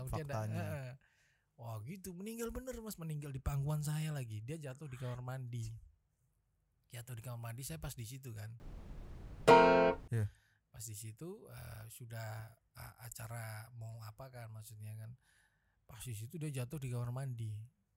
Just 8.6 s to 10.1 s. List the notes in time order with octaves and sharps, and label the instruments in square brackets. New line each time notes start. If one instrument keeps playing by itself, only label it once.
[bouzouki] F3 A3 C4 [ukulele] A#4 A#5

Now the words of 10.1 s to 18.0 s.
Iya. Pas di situ eh, sudah eh, acara mau apa kan maksudnya kan. Pas di situ dia jatuh di kamar mandi.